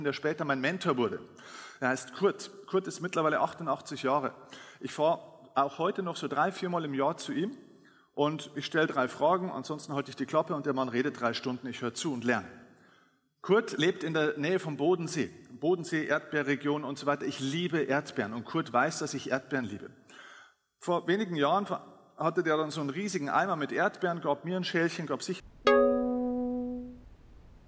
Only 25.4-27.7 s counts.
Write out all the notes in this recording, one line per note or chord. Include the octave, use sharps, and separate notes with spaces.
B3 G#4 C#5 D#6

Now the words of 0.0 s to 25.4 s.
der später mein Mentor wurde. Er heißt Kurt. Kurt ist mittlerweile 88 Jahre. Ich fahre auch heute noch so drei, viermal im Jahr zu ihm und ich stelle drei Fragen, ansonsten halte ich die Klappe und der Mann redet drei Stunden, ich höre zu und lerne. Kurt lebt in der Nähe vom Bodensee. Bodensee, Erdbeerregion und so weiter. Ich liebe Erdbeeren und Kurt weiß, dass ich Erdbeeren liebe. Vor wenigen Jahren hatte der dann so einen riesigen Eimer mit Erdbeeren, gab mir ein Schälchen, gab sich